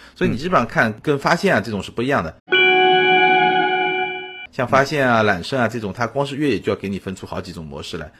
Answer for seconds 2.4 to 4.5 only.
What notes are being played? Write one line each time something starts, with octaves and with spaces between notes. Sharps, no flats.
F#4 F#5 G#5 F#6 D7 F#7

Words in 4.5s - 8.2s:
像发现啊、揽胜啊这种，它光是越野就要给你分出好几种模式来。